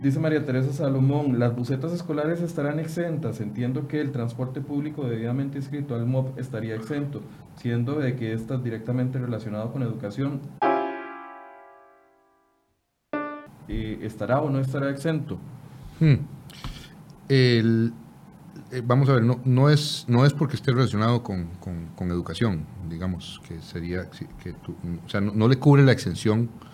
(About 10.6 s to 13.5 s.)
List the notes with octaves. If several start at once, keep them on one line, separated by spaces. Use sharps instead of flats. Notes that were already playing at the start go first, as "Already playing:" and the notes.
C#4 E4 F4 G4 G#5
D4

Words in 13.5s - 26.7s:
eh, ¿estará o no estará exento? Hmm. El, eh, vamos a ver, no, no, es, no es porque esté relacionado con, con, educación, digamos, que sería, que o sea, no, le cubre la exención